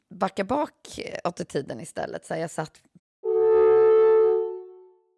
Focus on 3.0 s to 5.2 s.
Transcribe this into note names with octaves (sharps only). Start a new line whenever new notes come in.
F#4 A4